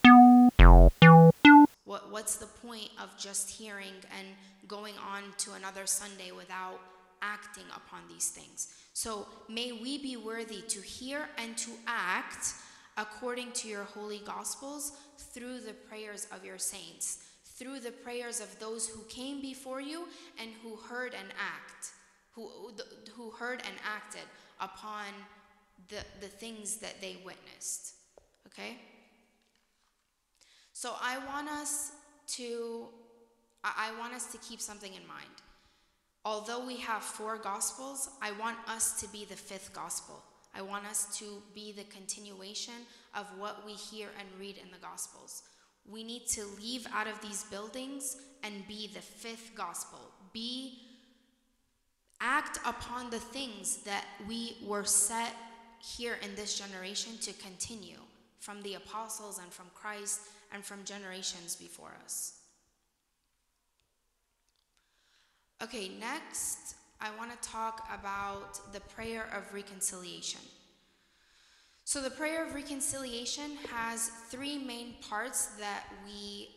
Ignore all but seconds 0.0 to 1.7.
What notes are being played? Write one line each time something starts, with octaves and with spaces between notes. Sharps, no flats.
B3
F1
E3
D4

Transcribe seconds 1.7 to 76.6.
What what's the point of just hearing and going on to another Sunday without acting upon these things? So may we be worthy to hear and to act according to your holy gospels through the prayers of your saints, through the prayers of those who came before you and who heard and act, who, who heard and acted upon the, the things that they witnessed. Okay? So I want us to I want us to keep something in mind. Although we have four gospels, I want us to be the fifth gospel. I want us to be the continuation of what we hear and read in the Gospels. We need to leave out of these buildings and be the fifth gospel. Be act upon the things that we were set here in this generation to continue from the apostles and from Christ and from generations before us. Okay, next I want to talk about the prayer of reconciliation. So, the prayer of reconciliation has three main parts that we,